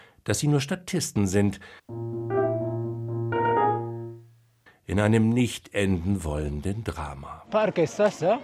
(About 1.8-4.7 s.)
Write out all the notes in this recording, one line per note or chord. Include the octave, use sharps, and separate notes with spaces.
A#2
A#2
G4
A#2 E4
A#2
A#2
A#2
A#2 A#4
A#4
A#2 G#4